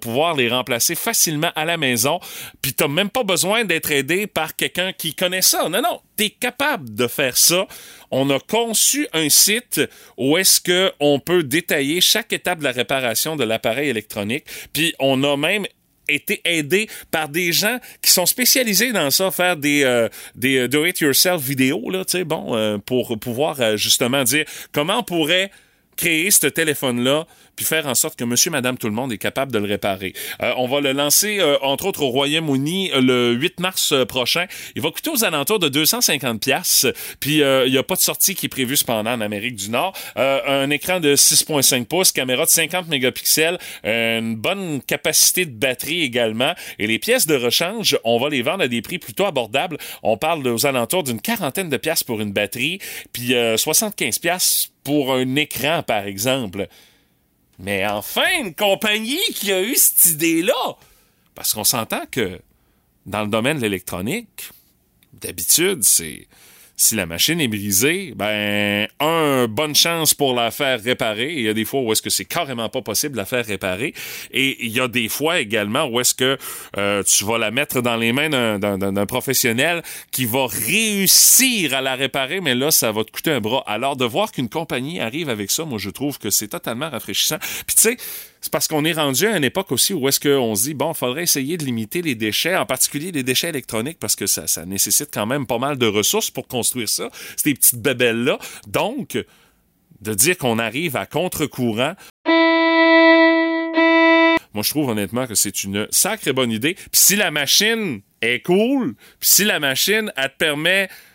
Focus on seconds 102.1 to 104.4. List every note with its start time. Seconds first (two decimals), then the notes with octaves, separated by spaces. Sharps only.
102.27 E4
103.75 E4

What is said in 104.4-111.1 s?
moi, je trouve honnêtement que c'est une sacrée bonne idée. Puis si la machine est cool, puis si la machine, elle te permet